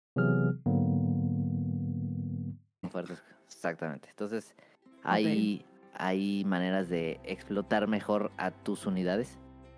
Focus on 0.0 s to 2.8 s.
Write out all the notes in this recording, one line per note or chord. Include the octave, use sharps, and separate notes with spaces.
C3 E3 F#3 B3 G#4 F6
G#2 D3 F#3 A#3 B3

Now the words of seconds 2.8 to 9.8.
son fuertes. Exactamente. Entonces, hay, hay maneras de explotar mejor a tus unidades.